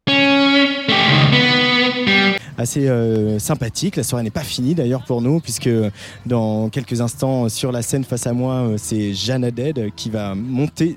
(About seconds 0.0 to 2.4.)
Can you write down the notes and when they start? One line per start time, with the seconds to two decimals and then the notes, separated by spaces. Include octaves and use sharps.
0.08 C#4
0.89 A3 G4
1.07 C#2 D#3
1.33 B3
2.07 G3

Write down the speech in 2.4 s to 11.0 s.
assez sympathique. La soirée n'est pas finie d'ailleurs pour nous puisque dans quelques instants sur la scène face à moi, c'est Jeanne Haddad qui va monter